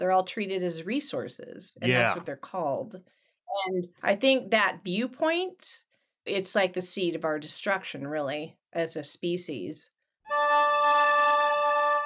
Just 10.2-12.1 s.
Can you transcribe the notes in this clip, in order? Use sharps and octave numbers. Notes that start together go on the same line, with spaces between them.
D5 A5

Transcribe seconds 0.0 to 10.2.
They're all treated as resources, and Yeah. that's what they're called. And I think that viewpoint, it's like the seed of our destruction, really, as a species.